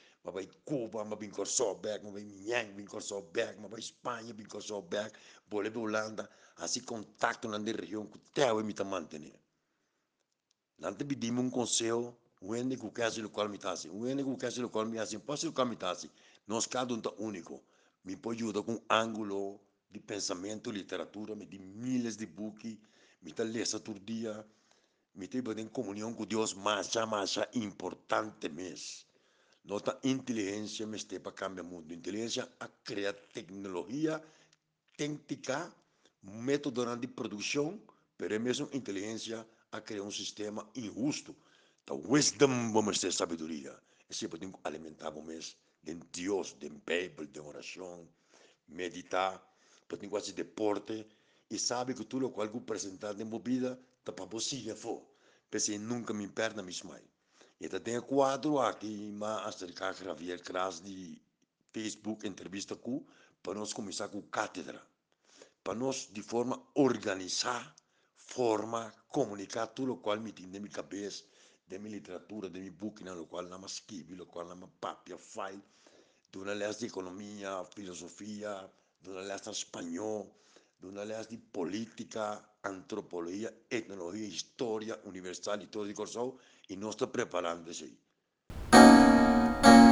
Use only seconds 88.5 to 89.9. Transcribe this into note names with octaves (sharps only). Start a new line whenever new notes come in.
B2 A#3 C#4 D#4
A#2 A#3 C#4